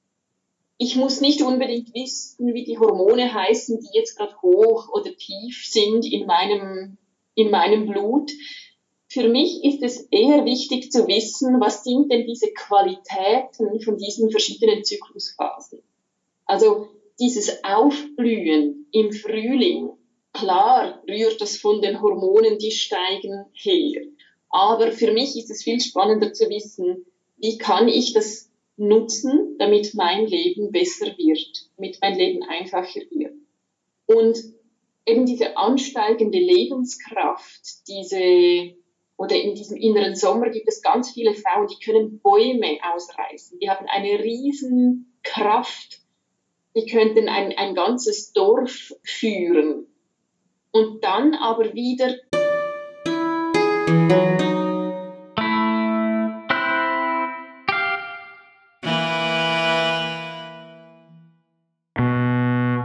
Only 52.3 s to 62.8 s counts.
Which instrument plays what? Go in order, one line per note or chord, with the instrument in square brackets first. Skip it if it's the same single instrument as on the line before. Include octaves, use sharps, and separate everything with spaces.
[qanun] D5
E4
G#4
E3
F#3
D#4
[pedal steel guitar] A3 E4
C4 E4 C5 F#6
G4 F5
[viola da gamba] E3 A#3 B4
[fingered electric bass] B2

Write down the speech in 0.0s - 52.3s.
Ich muss nicht unbedingt wissen, wie die Hormone heißen, die jetzt gerade hoch oder tief sind in meinem, in meinem Blut. Für mich ist es eher wichtig zu wissen, was sind denn diese Qualitäten von diesen verschiedenen Zyklusphasen. Also dieses Aufblühen im Frühling, Klar rührt das von den Hormonen, die steigen, her. Aber für mich ist es viel spannender zu wissen, wie kann ich das nutzen, damit mein Leben besser wird, damit mein Leben einfacher wird. Und eben diese ansteigende Lebenskraft, diese, oder in diesem inneren Sommer gibt es ganz viele Frauen, die können Bäume ausreißen. Die haben eine riesen Kraft. Die könnten ein, ein ganzes Dorf führen und dann aber wieder